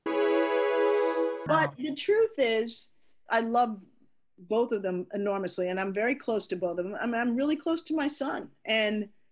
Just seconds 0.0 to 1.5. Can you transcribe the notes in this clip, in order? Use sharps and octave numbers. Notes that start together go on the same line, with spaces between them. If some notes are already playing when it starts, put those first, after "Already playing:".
E4 G#4 B4 C#5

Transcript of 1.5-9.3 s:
But the truth is, I love both of them enormously, and I'm very close to both of them. I'm, I'm really close to my son. And